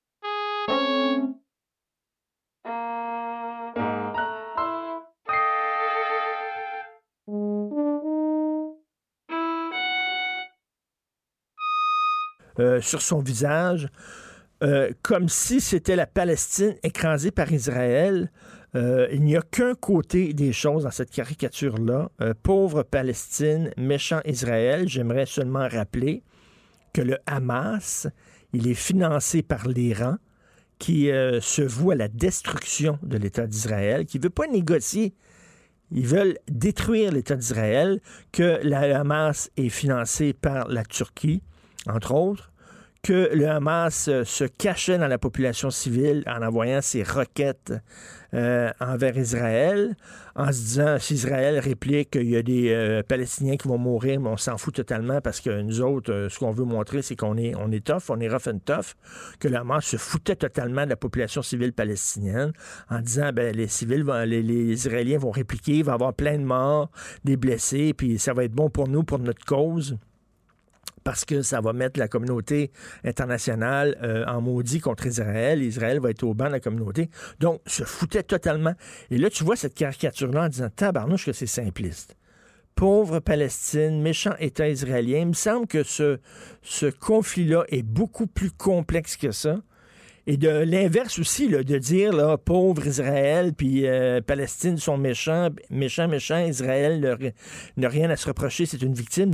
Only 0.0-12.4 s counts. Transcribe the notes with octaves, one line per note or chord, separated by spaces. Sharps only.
G#4
A3 C4 C#4 C#5
A#3
G#2 G#3 A#3
A3 A#5 F#6
E4 C6 E6
A4 D#5 F5 G5 D#6 C7
G#3
D4
D#4
E4
F#5
D#6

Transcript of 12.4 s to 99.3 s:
euh, sur son visage. comme si c'était la Palestine écrasée par Israël. il n'y a qu'un côté des choses dans cette caricature-là. pauvre Palestine, méchant Israël. J'aimerais seulement rappeler que le Hamas, il est financé par l'Iran, qui euh, se voue à la destruction de l'État d'Israël, qui ne veut pas négocier. Ils veulent détruire l'État d'Israël, que la Hamas est financé par la Turquie, entre autres, que le Hamas euh, se cachait dans la population civile en envoyant ses roquettes euh, envers Israël, en se disant, si Israël réplique qu'il y a des euh, Palestiniens qui vont mourir, mais on s'en fout totalement parce que nous autres, ce qu'on veut montrer, c'est qu'on est, on est tough, on est rough and tough, que le Hamas se foutait totalement de la population civile palestinienne en disant, ben, les civils, les, les Israéliens vont répliquer, il va y avoir plein de morts, des blessés, puis ça va être bon pour nous, pour notre cause parce que ça va mettre la communauté internationale euh, en maudit contre Israël. Israël va être au banc de la communauté. Donc, se foutait totalement. Et là, tu vois cette caricature-là en disant, tabarnouche que c'est simpliste. Pauvre Palestine, méchant État israélien. Il me semble que ce, ce conflit-là est beaucoup plus complexe que ça. Et de l'inverse aussi, là, de dire, pauvre Israël, puis euh, Palestine sont méchants, méchants, méchants, Israël n'a rien à se reprocher, c'est une victime.